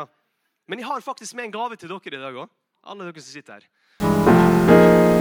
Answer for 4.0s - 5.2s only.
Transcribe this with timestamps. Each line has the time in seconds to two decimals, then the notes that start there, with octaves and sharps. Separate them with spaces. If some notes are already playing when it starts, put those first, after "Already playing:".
Already playing: G2 E3 G#3
4.27 C2 C3 F3 A3
4.68 F3 A#3 D#4 G#4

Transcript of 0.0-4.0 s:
da. Men jeg har faktisk med en gave til dere i dag òg. Alle dere som sitter her.